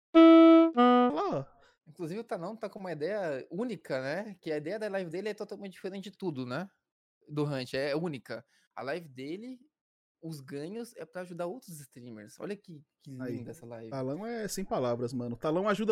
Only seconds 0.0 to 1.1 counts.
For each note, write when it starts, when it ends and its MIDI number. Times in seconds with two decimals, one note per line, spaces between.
0.16 0.65 64
0.77 1.07 59